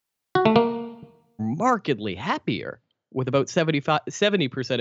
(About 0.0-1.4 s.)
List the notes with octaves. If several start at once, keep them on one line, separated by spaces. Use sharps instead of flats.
F#4
A3
A#3